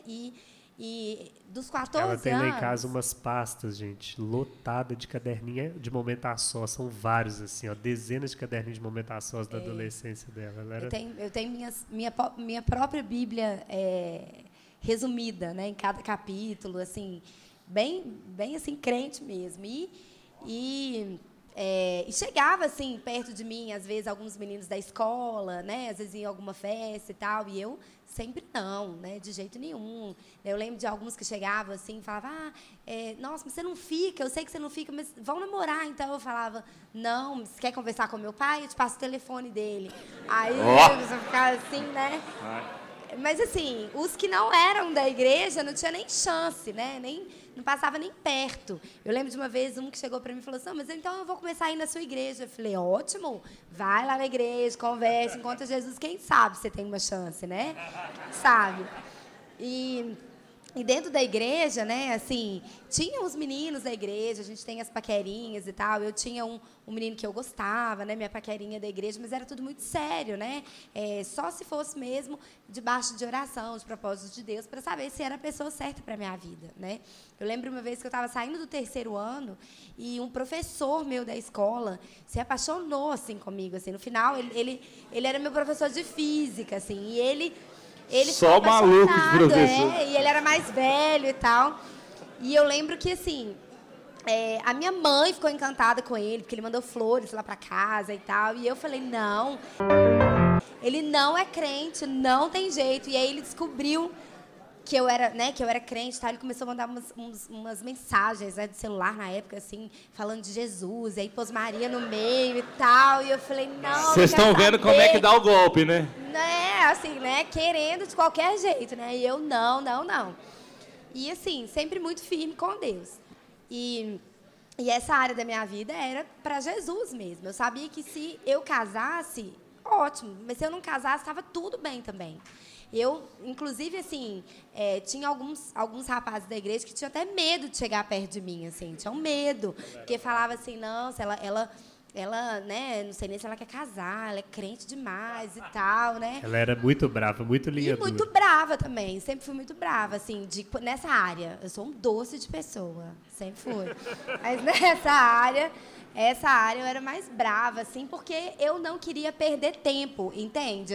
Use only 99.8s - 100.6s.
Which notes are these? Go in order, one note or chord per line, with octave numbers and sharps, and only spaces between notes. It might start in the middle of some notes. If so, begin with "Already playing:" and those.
Already playing: G3
G2 D5
A#3
F1 C5
F3